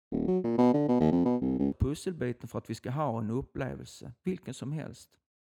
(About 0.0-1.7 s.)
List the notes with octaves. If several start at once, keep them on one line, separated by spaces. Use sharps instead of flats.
D#1
F#3
A#2
B2
D3
B2
D#2
F2
B2
C2
C#2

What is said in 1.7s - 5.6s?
pusselbiten för att vi ska ha en upplevelse, vilken som helst,